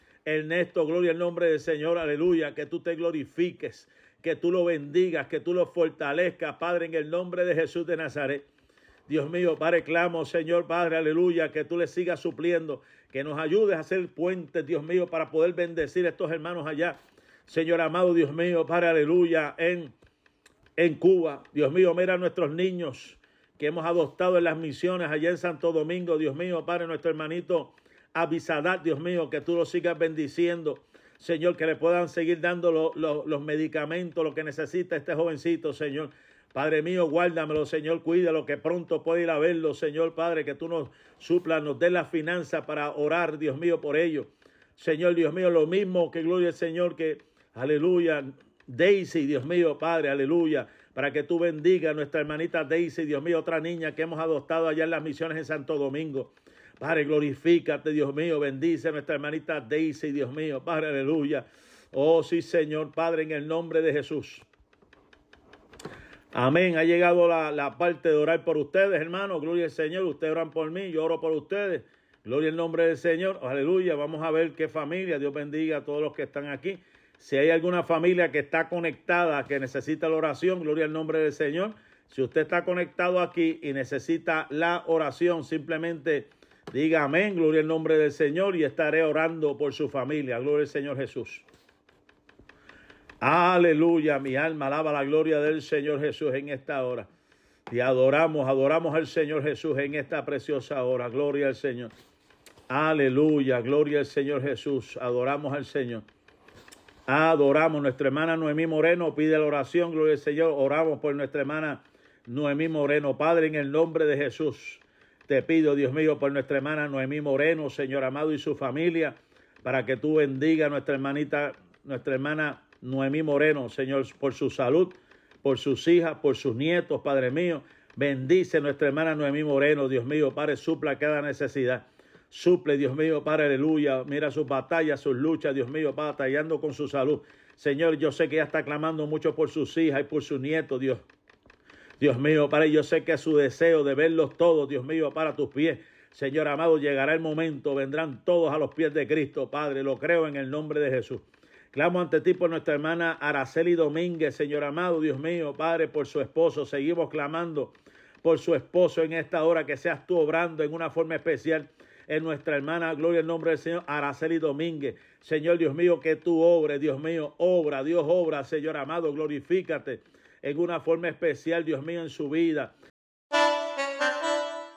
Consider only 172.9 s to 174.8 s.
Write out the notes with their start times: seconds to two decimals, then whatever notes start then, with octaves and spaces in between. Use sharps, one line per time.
173.32 D4 E4
173.78 C#4
174.00 C4 D4
174.22 D4 E4